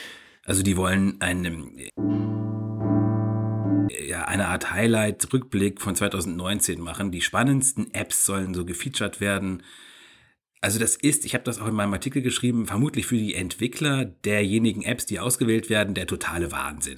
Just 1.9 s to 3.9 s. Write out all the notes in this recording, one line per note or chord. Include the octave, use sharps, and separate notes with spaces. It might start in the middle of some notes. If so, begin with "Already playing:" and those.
A2 G3 D4
A2 G3 D4
A2 G3 D4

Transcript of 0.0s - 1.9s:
Also die wollen eine,